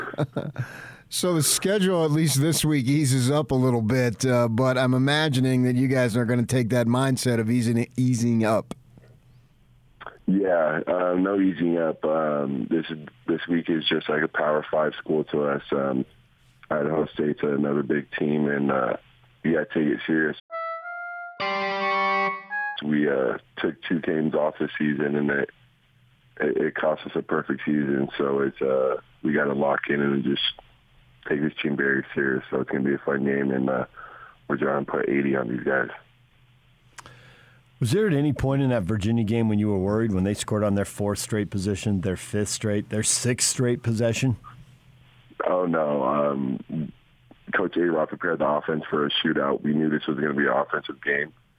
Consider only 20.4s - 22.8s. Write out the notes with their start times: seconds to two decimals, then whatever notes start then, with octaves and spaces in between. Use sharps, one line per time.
20.52 E5
20.83 F5
21.40 G4 D5 C6
21.81 C#6
22.51 G#5